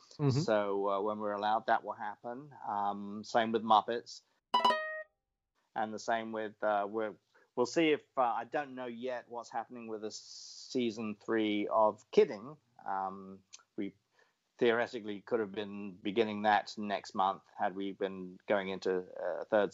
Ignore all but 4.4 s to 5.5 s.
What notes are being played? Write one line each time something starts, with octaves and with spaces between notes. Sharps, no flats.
B5
E5
B5
D#5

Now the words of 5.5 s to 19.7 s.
and the same with uh, we're we'll see if uh, I don't know yet what's happening with the season three of Kidding. Um, theoretically could have been beginning that next month had we been going into a third